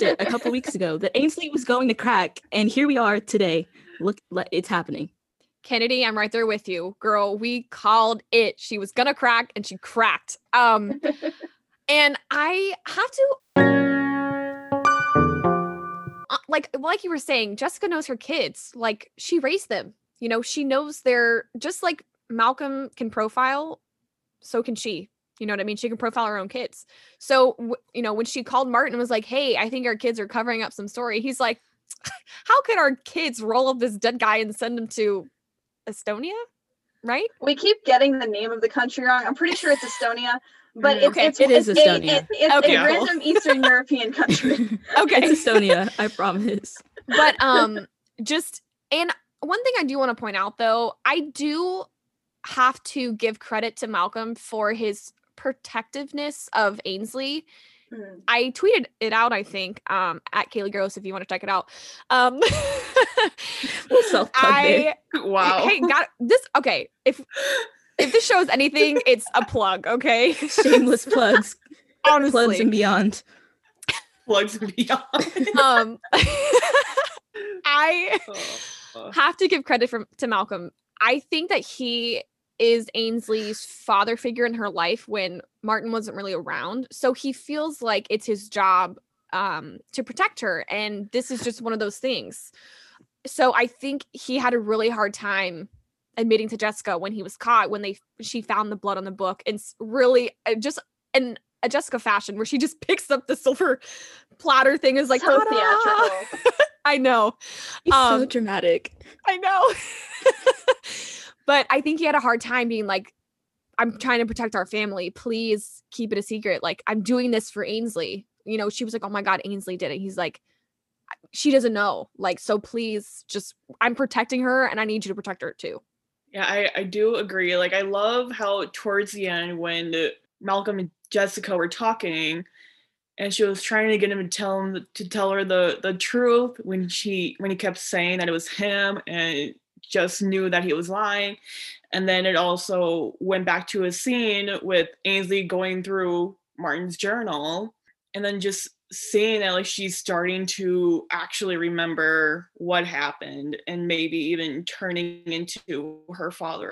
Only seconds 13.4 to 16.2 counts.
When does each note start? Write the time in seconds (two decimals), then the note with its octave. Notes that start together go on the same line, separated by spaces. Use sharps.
13.56 A#2 F#3 C#4 G#6 A#6
14.72 C#4
14.85 D6 F#6
15.15 E2 D3
15.44 F3 F4 G4